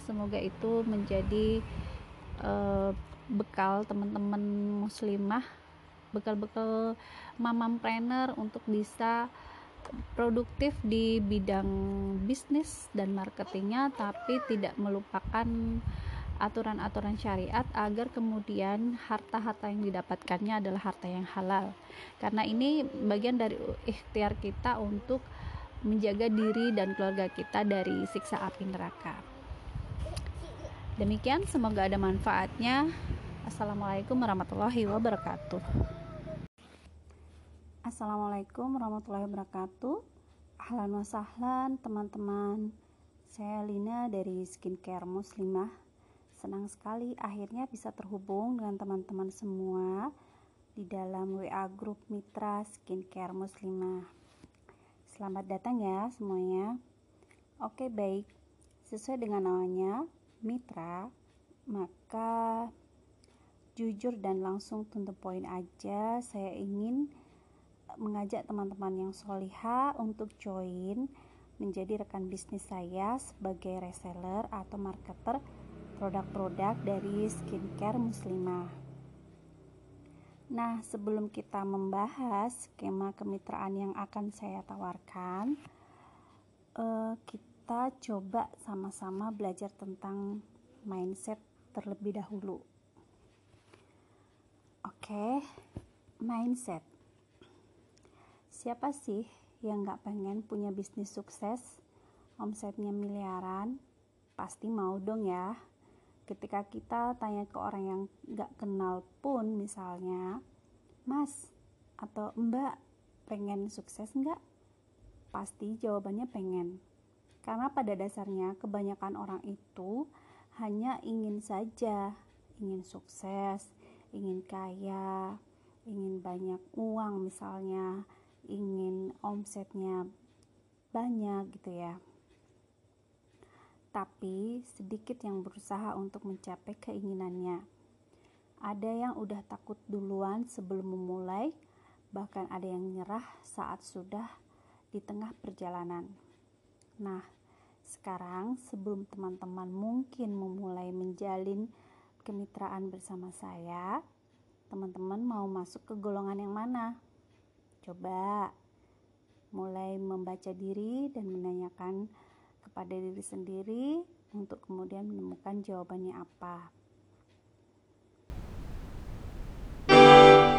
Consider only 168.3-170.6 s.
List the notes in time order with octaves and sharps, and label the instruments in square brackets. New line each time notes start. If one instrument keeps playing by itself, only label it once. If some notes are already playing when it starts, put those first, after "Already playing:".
[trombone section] D3 B3 [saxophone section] E3 G4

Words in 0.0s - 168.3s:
Semoga itu menjadi uh, bekal teman-teman muslimah bekal-bekal mamam trainer untuk bisa produktif di bidang bisnis dan marketingnya tapi tidak melupakan aturan-aturan syariat agar kemudian harta-harta yang didapatkannya adalah harta yang halal karena ini bagian dari ikhtiar kita untuk menjaga diri dan keluarga kita dari siksa api neraka demikian semoga ada manfaatnya Assalamualaikum warahmatullahi wabarakatuh. Assalamualaikum warahmatullahi wabarakatuh. Ahlan wa sahlan teman-teman. Saya Lina dari Skincare Muslimah. Senang sekali akhirnya bisa terhubung dengan teman-teman semua di dalam WA grup Mitra Skincare Muslimah. Selamat datang ya semuanya. Oke, baik. Sesuai dengan namanya, Mitra, maka jujur dan langsung to the point aja saya ingin mengajak teman-teman yang soliha untuk join menjadi rekan bisnis saya sebagai reseller atau marketer produk-produk dari skincare muslimah. Nah, sebelum kita membahas skema kemitraan yang akan saya tawarkan, uh, kita coba sama-sama belajar tentang mindset terlebih dahulu. Oke, mindset. Siapa sih yang gak pengen punya bisnis sukses, omsetnya miliaran? Pasti mau dong ya. Ketika kita tanya ke orang yang gak kenal pun misalnya, Mas atau Mbak pengen sukses nggak? Pasti jawabannya pengen. Karena pada dasarnya kebanyakan orang itu hanya ingin saja, ingin sukses, ingin kaya, ingin banyak uang misalnya, ingin omsetnya banyak gitu ya. Tapi sedikit yang berusaha untuk mencapai keinginannya. Ada yang udah takut duluan sebelum memulai, bahkan ada yang nyerah saat sudah di tengah perjalanan. Nah, sekarang sebelum teman-teman mungkin memulai menjalin kemitraan bersama saya, teman-teman mau masuk ke golongan yang mana? Coba mulai membaca diri dan menanyakan kepada diri sendiri untuk kemudian menemukan jawabannya apa.